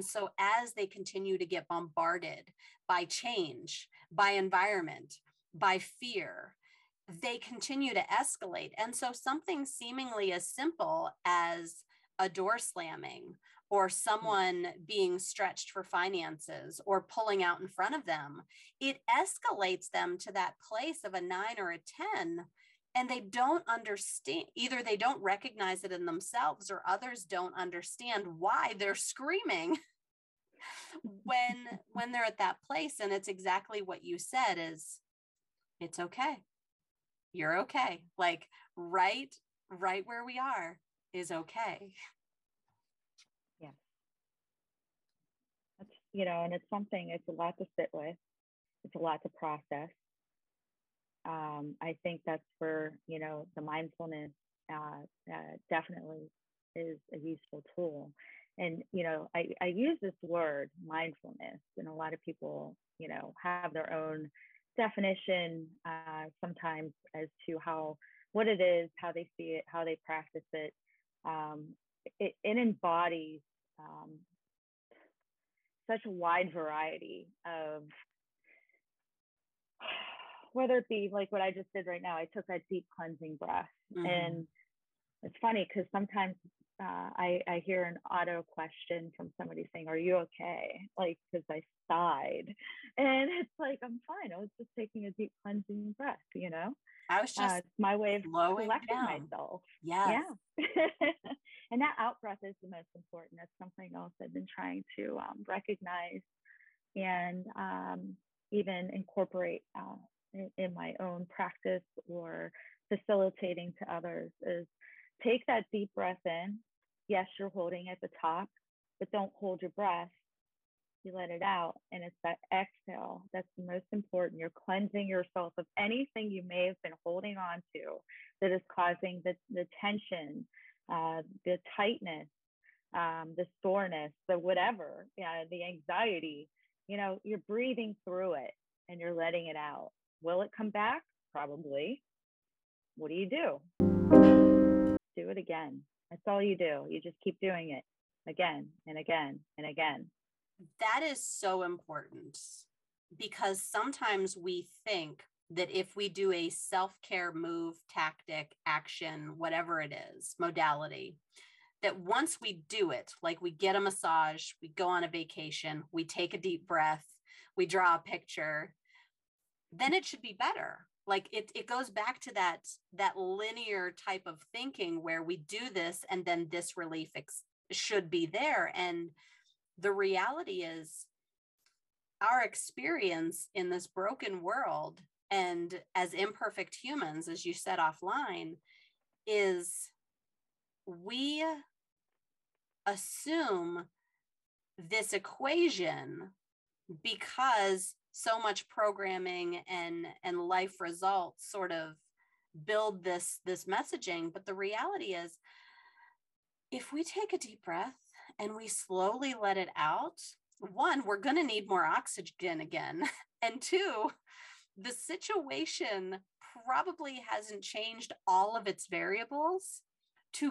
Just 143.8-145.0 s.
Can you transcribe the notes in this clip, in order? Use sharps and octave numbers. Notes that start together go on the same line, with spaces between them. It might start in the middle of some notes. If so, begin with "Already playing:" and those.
Already playing: G2 F3 C4 G4
G3 C4 D#4